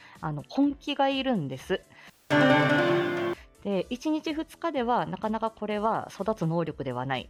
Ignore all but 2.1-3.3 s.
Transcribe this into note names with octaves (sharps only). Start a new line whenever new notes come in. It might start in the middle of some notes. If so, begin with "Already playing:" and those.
A2 D3 G3 D4
C4
D3 D4
A2 G3 C4
D3 D4
F3 F4
A2 G3
A2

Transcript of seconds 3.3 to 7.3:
で、1日2日ではなかなかこれは育つ能力ではない。